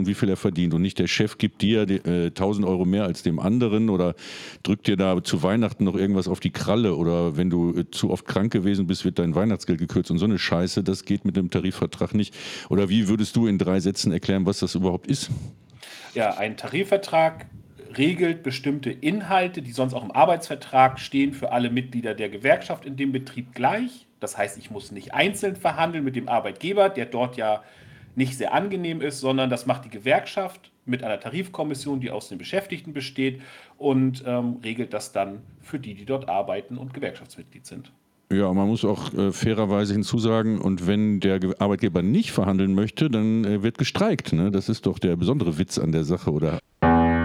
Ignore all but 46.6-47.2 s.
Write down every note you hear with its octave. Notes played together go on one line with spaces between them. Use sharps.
E2